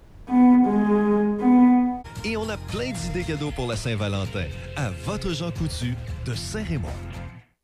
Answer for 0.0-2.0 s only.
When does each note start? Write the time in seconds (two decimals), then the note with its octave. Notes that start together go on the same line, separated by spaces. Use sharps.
0.29 B3
0.66 G#3
1.40 B3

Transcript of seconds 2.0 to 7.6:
Et on a plein d'idées cadeaux pour la Saint-Valentin. À votre Jean Coutu de Saint-Raymond.